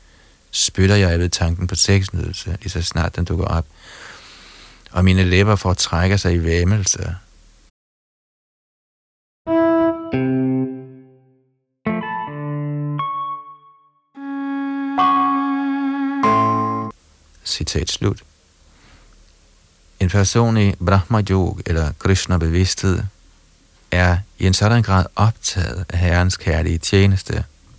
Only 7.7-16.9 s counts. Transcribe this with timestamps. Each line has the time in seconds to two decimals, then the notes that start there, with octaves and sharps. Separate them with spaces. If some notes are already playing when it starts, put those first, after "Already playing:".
9.49 E4
10.14 C3
11.87 F3 A3
12.01 A5 B5
12.27 D3
12.99 C#6
14.21 C#4
14.98 F#5 C#6 D6
16.23 A2 C6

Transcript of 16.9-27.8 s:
Citat slut. En person i Brahma Yog eller Krishna bevidsthed er i en sådan grad optaget af Herrens kærlige tjeneste, at